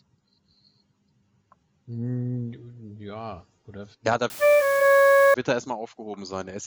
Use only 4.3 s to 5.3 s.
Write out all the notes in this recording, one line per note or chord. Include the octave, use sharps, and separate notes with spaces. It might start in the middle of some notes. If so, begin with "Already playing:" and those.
D5
C#5
C#5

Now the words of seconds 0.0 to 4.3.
Hm, ja, oder? Ja, da